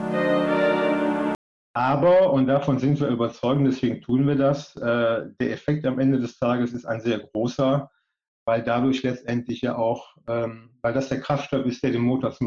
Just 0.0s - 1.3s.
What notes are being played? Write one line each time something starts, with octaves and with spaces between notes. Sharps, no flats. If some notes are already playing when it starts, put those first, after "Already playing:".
Already playing: D#3 F#3 A3 D4
C5 D#5
A#4 D5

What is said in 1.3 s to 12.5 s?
Aber, und davon sind wir überzeugt, deswegen tun wir das, äh, der Effekt am Ende des Tages ist ein sehr großer, weil dadurch letztendlich ja auch, ähm, weil das der Kraftstoff ist, der den Motor zum